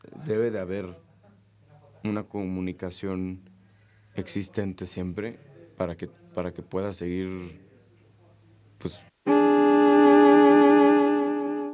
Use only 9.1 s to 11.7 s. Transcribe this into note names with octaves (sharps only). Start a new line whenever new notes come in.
D4 G#4